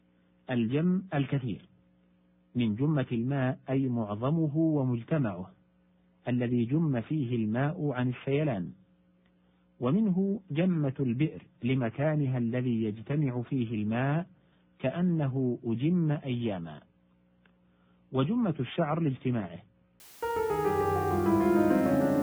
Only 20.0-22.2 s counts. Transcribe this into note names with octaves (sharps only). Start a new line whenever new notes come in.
A#4
A4
D#3 G#4
F#2 G4
D#3 G4
D#3 F#4
G3 F4
G#2 E4
G#2 F4
G3 D#4
F3 C4
D3 C#4
G#3 D4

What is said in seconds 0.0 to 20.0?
الجم الكثير. من جمة الماء أي معظمه ومجتمعه. الذي جم فيه الماء عن السيلان. ومنه جمة البئر لمكانها الذي يجتمع فيه الماء كأنه أجم أياما. وجمة الشعر لاجتماعه.